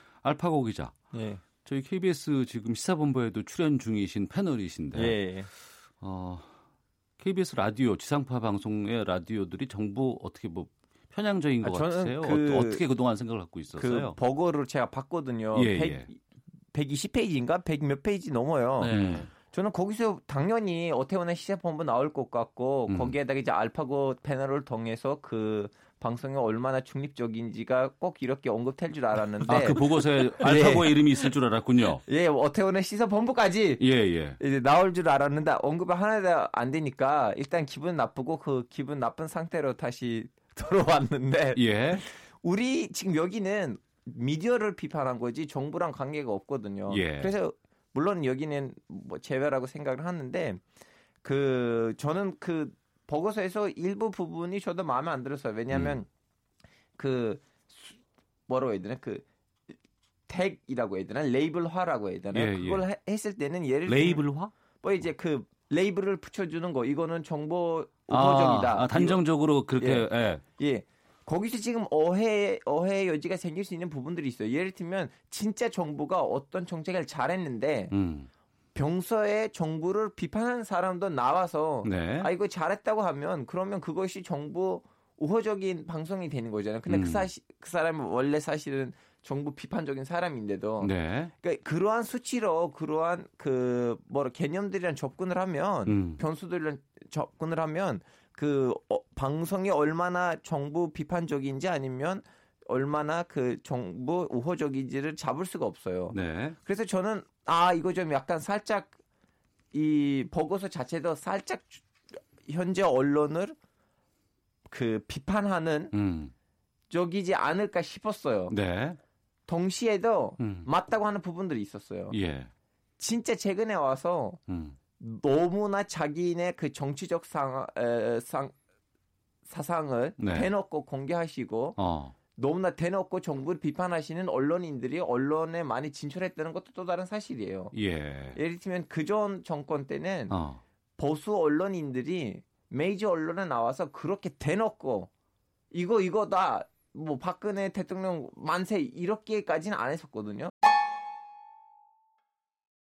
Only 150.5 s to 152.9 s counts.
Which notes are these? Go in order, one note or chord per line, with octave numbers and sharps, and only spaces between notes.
G#5 A5 C6 C#6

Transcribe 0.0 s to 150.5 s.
알파고 기자. 네. 저희 KBS 지금 시사본부에도 출연 중이신 패널이신데, 예. 어, KBS 라디오 지상파 방송의 라디오들이 정부 어떻게 뭐 편향적인 것 아, 같으세요? 그, 어떻게 그동안 생각을 갖고 있었어요? 그 버거를 제가 봤거든요. 예, 100, 예. 120페이지인가 100 몇 페이지 넘어요. 네. 저는 거기서 당연히 어태원의 시사본부 나올 것 같고 음. 거기에다가 이제 알파고 패널을 통해서 그 방송이 얼마나 중립적인지가 꼭 이렇게 언급될 줄 알았는데 아그 보고서에 알파고의 예. 이름이 있을 줄 알았군요. 예, 어태원의 시사본부까지 예, 예. 이제 나올 줄 알았는데 언급이 하나도 안 되니까 일단 기분 나쁘고 그 기분 나쁜 상태로 다시 돌아왔는데 예. 우리 지금 여기는 미디어를 비판한 거지 정부랑 관계가 없거든요. 예. 그래서 물론 여기는 뭐 제외라고 생각을 하는데 그 저는 그 보고서에서 일부 부분이 저도 마음에 안 들었어요. 왜냐하면 음. 그 뭐라고 해야 되나 그 택이라고 해야 되나 레이블화라고 해야 되나 예, 그걸 예. 했을 때는 예를 레이블화? 뭐 이제 그 레이블을 붙여주는 거 이거는 정보 우호적이다. 아, 아, 단정적으로 그렇게 예. 예. 예. 거기서 지금 어해 어해 여지가 생길 수 있는 부분들이 있어요. 예를 들면 진짜 정부가 어떤 정책을 잘했는데 음. 병서에 정부를 비판하는 사람도 나와서 네. 아 이거 잘했다고 하면 그러면 그것이 정부 우호적인 방송이 되는 거잖아요. 근데 그 음. 그 사실 그 사람은 원래 사실은 정부 비판적인 사람인데도 네. 그러니까 그러한 수치로 그러한 그 뭐라 개념들이랑 접근을 하면 음. 변수들이랑 접근을 하면 그 어, 방송이 얼마나 정부 비판적인지 아니면 얼마나 그 정부 우호적인지를 잡을 수가 없어요. 네. 그래서 저는 아 이거 좀 약간 살짝 이 보고서 자체도 살짝 현재 언론을 그 비판하는 음. 적이지 않을까 싶었어요. 네. 동시에도 음. 맞다고 하는 부분들이 있었어요. 예. 진짜 최근에 와서 음. 너무나 자기네 그 정치적 상, 에, 상 사상을 네. 대놓고 공개하시고 어. 너무나 대놓고 정부를 비판하시는 언론인들이 언론에 많이 진출했다는 것도 또 다른 사실이에요. 예. 예를 들면 그 전 정권 때는 어. 보수 언론인들이 메이저 언론에 나와서 그렇게 대놓고 이거 이거다 뭐 박근혜 대통령 만세 이렇게까지는 안 했었거든요.